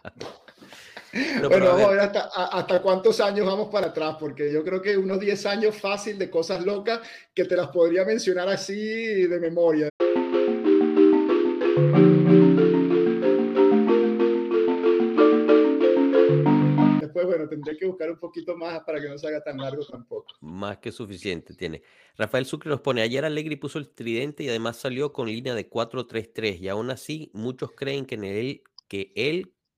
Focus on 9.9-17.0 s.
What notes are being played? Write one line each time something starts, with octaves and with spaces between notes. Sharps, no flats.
F4 G#4 C5
C4
F4 G#4 C5
A#3
D#4 G4
A#3
D#4 G4
C4
F4 G#4 B4
C4
F4 G#4 B4
D3
F3 A#3 D#4 G4
D3
F3 A#3 D#4 G4
C#4
F4 A4
C#4
F4 A4
A#3
D4 G4 C5
A#3
D4 G4 C5
A3
C4 F4 A#4
A3
C4 F4 A#4
C4
F4 A4
C4
F4 A4
A#3
D#4 F#4 A4 D5
A#3
D#4 F#4 A4 D5
C#4
F4 A4 C5
C#4
F4 A4 C5
D3
G3 B3 D4
D3
G3 B3 D4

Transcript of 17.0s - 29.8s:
Después, bueno, tendré que buscar un poquito más para que no se haga tan largo tampoco. Más que suficiente tiene. Rafael Sucre nos pone, ayer Allegri puso el tridente y además salió con línea de 4-3-3 y aún así muchos creen que en él, que él